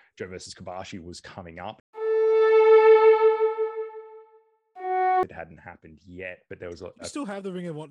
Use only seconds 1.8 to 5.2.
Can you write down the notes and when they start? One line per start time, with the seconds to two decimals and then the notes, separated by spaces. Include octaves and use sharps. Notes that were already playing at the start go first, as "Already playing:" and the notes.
1.99 A4
4.81 F#4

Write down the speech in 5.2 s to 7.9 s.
It hadn't happened yet, but there was a, You still have the Ring of Honor,